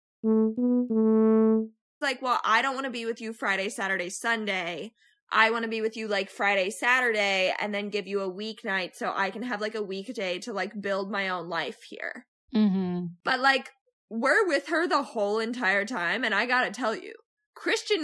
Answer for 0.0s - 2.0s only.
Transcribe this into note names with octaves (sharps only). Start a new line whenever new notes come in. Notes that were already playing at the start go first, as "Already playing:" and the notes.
A3
B3
A3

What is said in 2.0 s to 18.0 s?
like, well, I don't want to be with you Friday, Saturday, Sunday. I want to be with you like Friday, Saturday, and then give you a weeknight so I can have like a weekday to like build my own life here. Mhm. But like, we're with her the whole entire time, and I gotta tell you, Christian